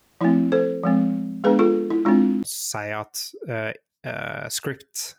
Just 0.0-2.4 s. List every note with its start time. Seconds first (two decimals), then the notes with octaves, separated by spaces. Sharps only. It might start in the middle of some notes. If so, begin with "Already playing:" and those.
0.21 F3 A3 C4 E4
0.52 A4 C5
0.83 F3 G#3 C4
1.44 G#3 B3 D4 G#4 B4
1.59 F4 A4
1.90 E4
2.05 G#3 C4 D4 F4